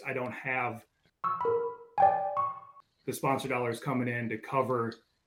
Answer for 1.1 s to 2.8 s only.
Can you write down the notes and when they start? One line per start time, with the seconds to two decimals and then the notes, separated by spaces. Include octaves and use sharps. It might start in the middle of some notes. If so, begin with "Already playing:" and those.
1.24 C#6 E6
1.41 A#4 B5
1.98 D5 G5 G#5
2.37 C#6